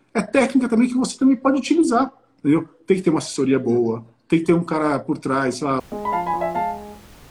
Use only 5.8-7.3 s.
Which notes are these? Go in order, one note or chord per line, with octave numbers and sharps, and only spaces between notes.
G#3
B5
F3 F5 A5
G#5 B5
F3
E5 G#5
G#3 F5 A5